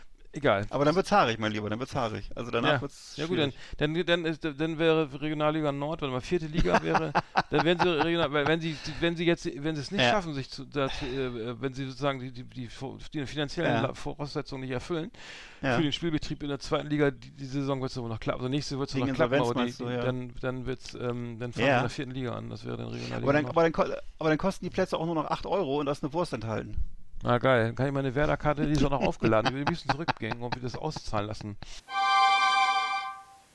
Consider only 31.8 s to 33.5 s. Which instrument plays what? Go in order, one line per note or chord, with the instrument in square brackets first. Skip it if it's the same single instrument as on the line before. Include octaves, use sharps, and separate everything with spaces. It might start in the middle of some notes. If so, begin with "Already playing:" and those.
[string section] G5 C6 D6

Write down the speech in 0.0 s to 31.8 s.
Egal. Aber dann wird's haarig, mein Lieber, dann wird's haarig. Also danach ja. wird's ja gut, dann, dann, dann, ist, dann wäre Regionalliga Nord, wenn mal vierte Liga wäre, dann wären sie regional, weil wenn sie, wenn sie jetzt, wenn sie es nicht Ja. schaffen, sich zu, dazu, äh, wenn sie sozusagen die, die, die, die finanziellen Ja. Voraussetzungen nicht erfüllen, für den Spielbetrieb in der zweiten Liga, die, die Saison wird es aber noch klappen, also nächste wird es Wegen noch klappen, aber die, du, dann, dann wird's, ähm, dann fangen wir in der vierten Liga an, das wäre dann Regionalliga Aber dann, Nord. aber, dann, aber dann kosten die Plätze auch nur noch 8 Euro und da ist eine Wurst enthalten. Na geil, dann kann ich meine Werder-Karte, die ist auch noch aufgeladen, die will ein bisschen zurückgehen und wir das auszahlen lassen.